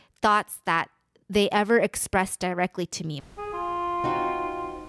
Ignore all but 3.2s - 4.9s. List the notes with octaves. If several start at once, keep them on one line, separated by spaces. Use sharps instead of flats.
G#4
F4
C4 D#4 F#4